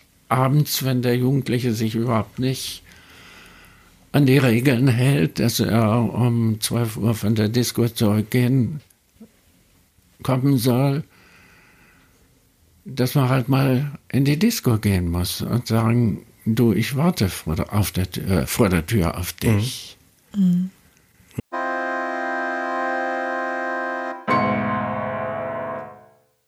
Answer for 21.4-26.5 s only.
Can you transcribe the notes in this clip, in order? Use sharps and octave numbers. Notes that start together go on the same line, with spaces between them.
C4 E4 F4 C5 D#5
D2 G#2 B2 C6 C#7